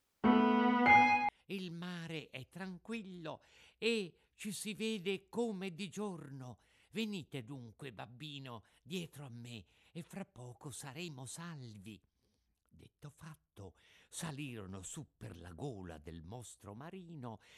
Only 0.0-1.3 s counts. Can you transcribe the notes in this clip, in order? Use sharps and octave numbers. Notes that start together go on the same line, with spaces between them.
A3 B3
G#5 C7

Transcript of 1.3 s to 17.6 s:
il mare è tranquillo e ci si vede come di giorno. Venite dunque, babbino, dietro a me e fra poco saremo salvi. Detto fatto, salirono su per la gola del mostro marino